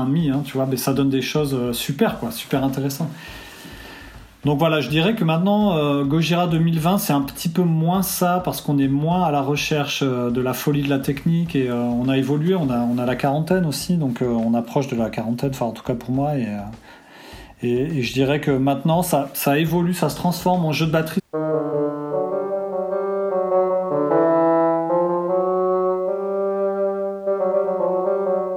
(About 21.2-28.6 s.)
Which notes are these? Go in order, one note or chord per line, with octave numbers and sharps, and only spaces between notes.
D#3
D3
D3
F#3
G3
G3
F#3
G3
F#3
F#3
F#3
D3
E3
F3
F3
F#3
G3
G3
F#3
G3
F#3
F3
F#3
G3
F#3